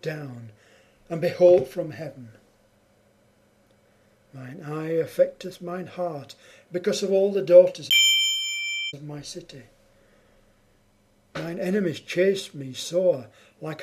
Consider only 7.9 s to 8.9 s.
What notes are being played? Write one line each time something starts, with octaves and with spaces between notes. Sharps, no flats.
D7 G7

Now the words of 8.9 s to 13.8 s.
of my city. Mine enemies chase me sore like